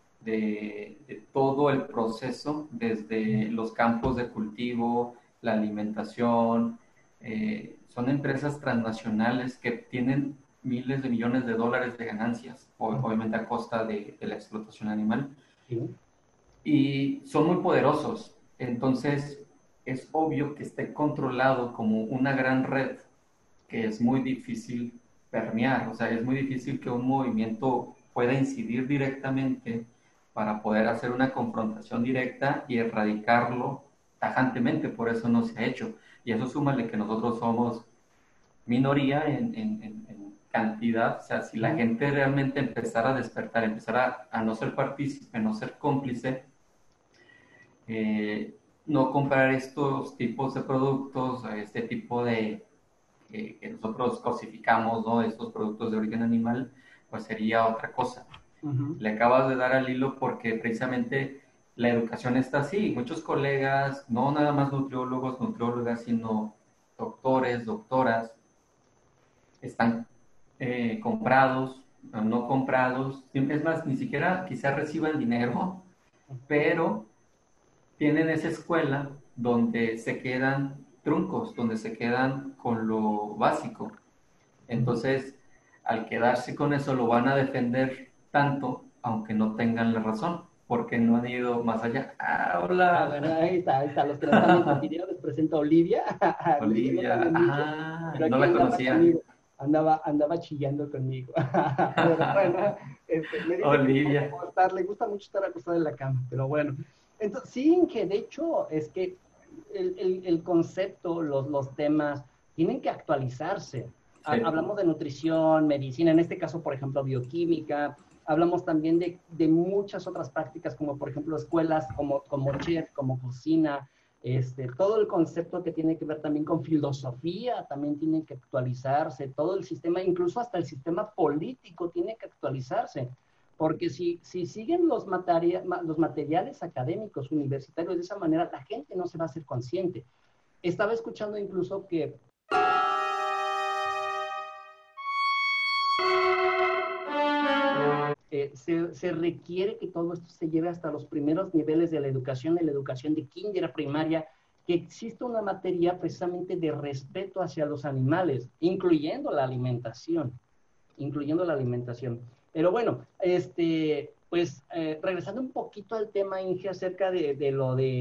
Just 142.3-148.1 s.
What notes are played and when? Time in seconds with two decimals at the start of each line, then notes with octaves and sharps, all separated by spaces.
142.52 G4 G#4 D#5 F#5 G#5 E6 F6
144.99 C#6
145.99 F#4 E5 C6
147.07 D4
147.44 C#4
147.73 D3